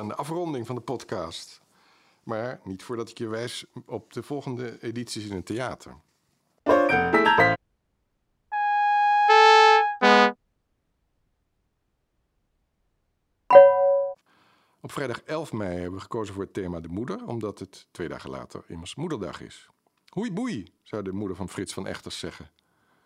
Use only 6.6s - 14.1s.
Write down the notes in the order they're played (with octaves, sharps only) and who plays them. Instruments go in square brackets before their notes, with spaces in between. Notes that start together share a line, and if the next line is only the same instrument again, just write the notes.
[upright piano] D4 F4 C5 C#5
F1 F#5 G6 D7
A3 E4 G#4 G#5 E6 B6
A5 A#5 E6 G6 G#6 F7
A1 C5 F5 B6
[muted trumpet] G#5
[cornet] A4
[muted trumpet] G#3 [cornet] B3
[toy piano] C#5 F#5 B5